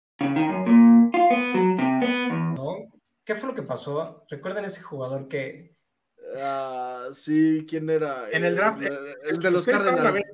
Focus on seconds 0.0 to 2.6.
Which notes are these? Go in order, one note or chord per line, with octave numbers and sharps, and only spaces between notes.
C#3
D#3
F#2
A#2
F4
B3
F#3
C3
B3
E2